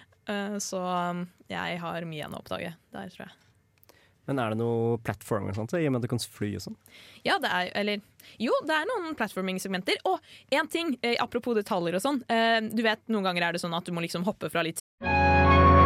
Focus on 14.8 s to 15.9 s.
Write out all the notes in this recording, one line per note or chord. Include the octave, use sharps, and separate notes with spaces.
E2 C#3 F#3 G#5
C#6